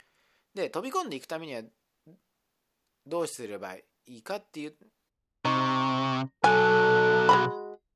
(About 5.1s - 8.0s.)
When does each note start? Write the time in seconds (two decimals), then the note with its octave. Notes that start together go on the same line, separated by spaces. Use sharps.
5.45 C3 D#4 C#6
6.44 B1 F#3 A4 G#5 F#6
7.29 G#3 F#4 B5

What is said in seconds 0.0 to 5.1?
で飛び込んでいくためにはどうすればいいかっていう